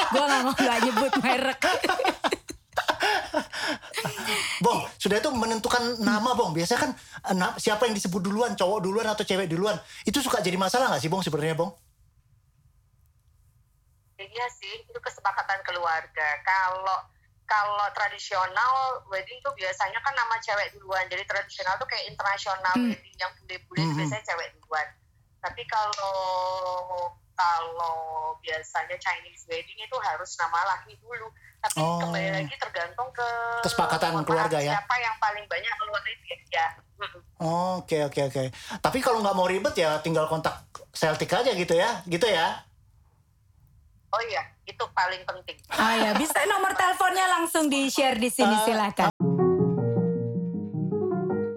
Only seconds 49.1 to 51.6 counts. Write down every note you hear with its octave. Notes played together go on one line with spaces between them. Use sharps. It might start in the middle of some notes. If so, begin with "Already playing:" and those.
C#3 F3
F2 F#4
C#3 F3 G#4
A#2 A#4
F3 A#4
A#2
F3
G#2
D#3 F#3
G#2 G#4
F#4
D#3 F#3 F4
F#4
G#2 A#4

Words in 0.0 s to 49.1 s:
Gua nggak mau nggak nyebut merek. Bong, sudah itu menentukan nama Bong. Biasanya kan eh, na- siapa yang disebut duluan, cowok duluan atau cewek duluan. Itu suka jadi masalah nggak sih Bong sebenarnya Bong? Iya sih, itu kesepakatan keluarga. Kalau kalau tradisional wedding tuh biasanya kan nama cewek duluan. Jadi tradisional tuh kayak internasional Hmm. wedding yang bule-bule Hmm. biasanya cewek duluan. Tapi kalau kalau biasanya Chinese wedding itu harus nama laki dulu. Tapi Oh. kembali lagi tergantung ke Kesepakatan keluarga maaf, ya? Siapa yang paling banyak keluarin ya. Mm-mm. Oke oke oke. Tapi kalau nggak mau ribet ya tinggal kontak Celtic aja gitu ya, gitu ya. Oh iya, itu paling penting. Ah ya, bisa nomor teleponnya langsung di share di sini Ah, silahkan.